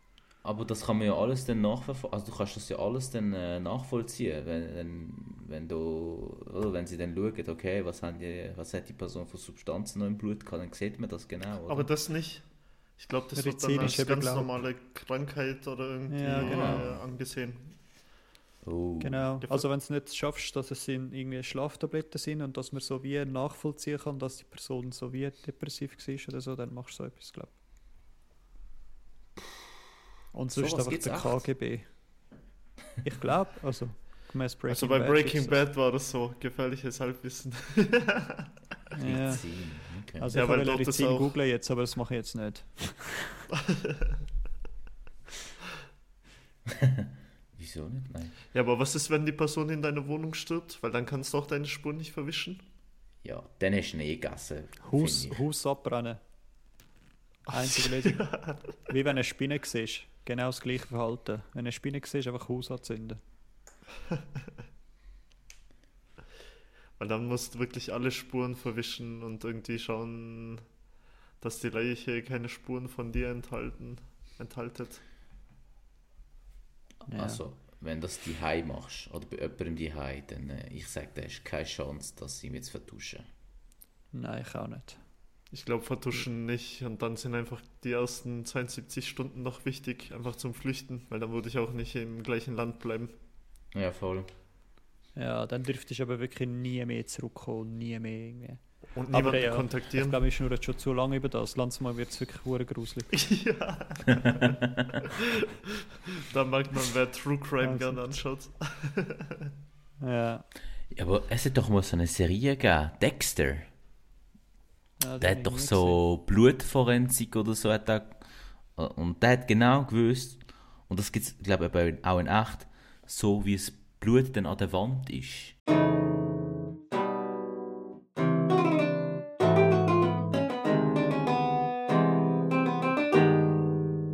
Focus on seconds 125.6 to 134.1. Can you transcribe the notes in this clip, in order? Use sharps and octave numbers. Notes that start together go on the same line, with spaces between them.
F2 C#3 E3 A3 D#4
B1 B2 G3 B3
C#2 C3 E3
F#4
F4
E4
D#4
D4
G#2 E3 A3 F#4
G4
F#4
F4
B3
C#4
B3
D2 C3 D#3 G#3
D4
C#4
B3
C2 C3 E3 G#3
C4
B3
C4
D4
G2 D#3 G#3 B3 G4